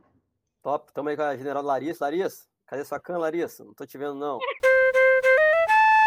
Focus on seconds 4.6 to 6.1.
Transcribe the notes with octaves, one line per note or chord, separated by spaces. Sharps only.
C5
C5
C5
D#5
E5
A5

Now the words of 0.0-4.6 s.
Top, estamos aí com a general Larissa. Larissa, cadê sua cana, Larissa? Não tô te vendo, não.